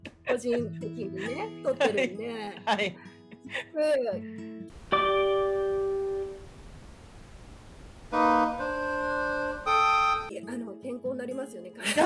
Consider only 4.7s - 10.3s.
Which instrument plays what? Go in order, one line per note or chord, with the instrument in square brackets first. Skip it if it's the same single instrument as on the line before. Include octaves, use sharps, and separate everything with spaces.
[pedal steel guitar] G4 D5 D6
[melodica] A#3 D#4 B4
D4 C5
A4 G5 D#6